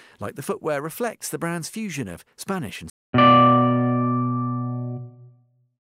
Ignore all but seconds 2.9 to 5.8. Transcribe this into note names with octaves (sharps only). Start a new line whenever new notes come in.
B2 D5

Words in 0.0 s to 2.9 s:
like the footwear, reflects the brand's fusion of Spanish and